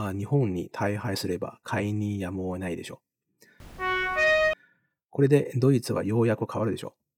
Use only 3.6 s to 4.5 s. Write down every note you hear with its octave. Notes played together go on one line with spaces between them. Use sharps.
F#4
D#5